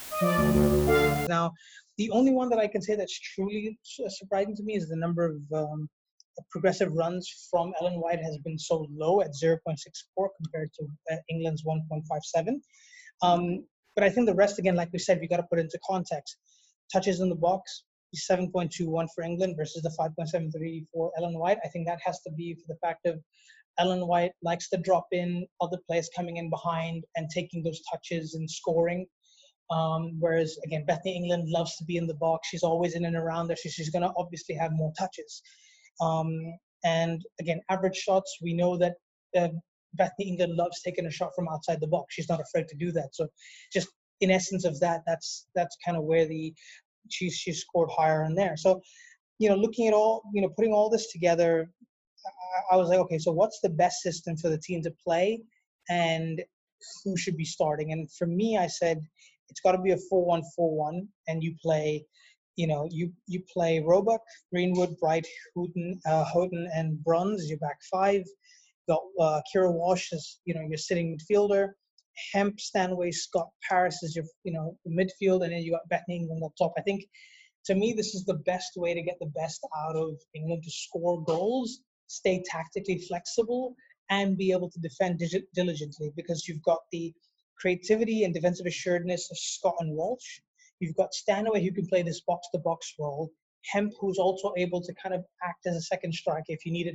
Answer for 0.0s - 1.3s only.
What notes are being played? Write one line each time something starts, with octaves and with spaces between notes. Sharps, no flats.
D#5
F3 D5
D2
D2
D2
D3 F5